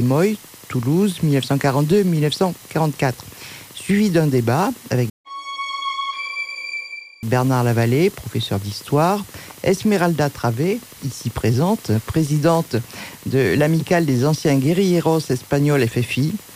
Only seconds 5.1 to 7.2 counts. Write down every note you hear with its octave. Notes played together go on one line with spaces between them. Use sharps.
C#6
D7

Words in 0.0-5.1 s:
Moy, Toulouse, 1942-1944 suivi d'un débat avec